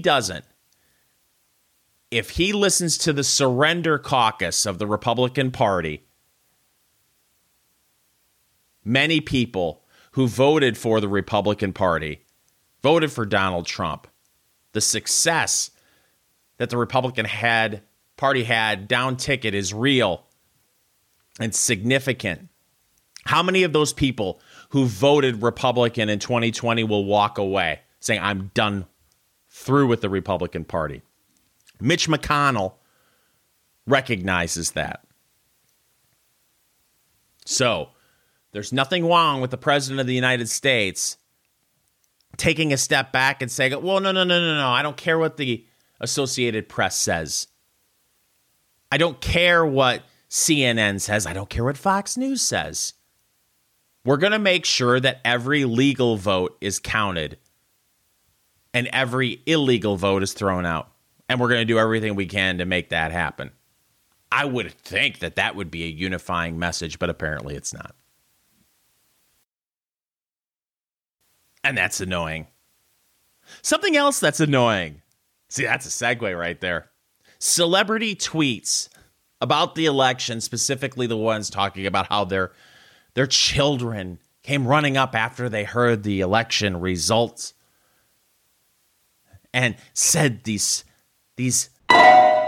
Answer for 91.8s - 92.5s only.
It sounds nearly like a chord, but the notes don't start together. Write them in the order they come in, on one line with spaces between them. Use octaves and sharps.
B5 F5 D#5 F#5